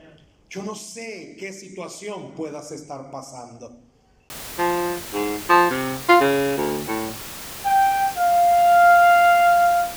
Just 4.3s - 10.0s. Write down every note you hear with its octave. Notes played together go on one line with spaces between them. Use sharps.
F3
G#2
F3
C3
F4
C#3
D2
A2
G5
F5